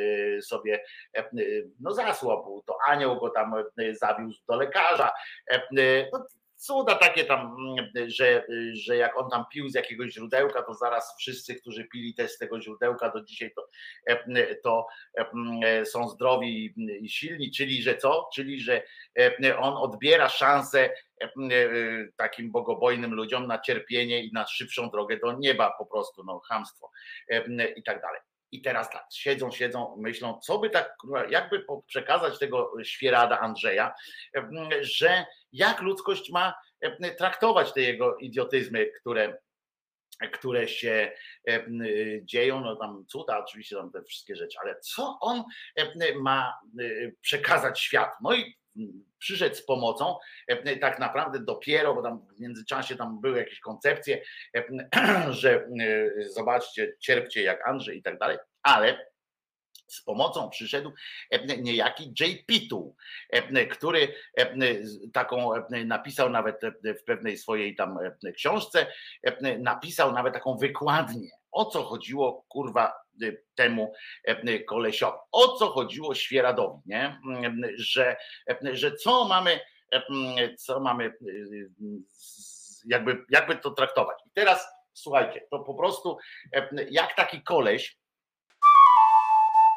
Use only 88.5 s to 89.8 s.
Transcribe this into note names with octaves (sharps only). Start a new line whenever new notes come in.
D6
C#6
B5
A5
A5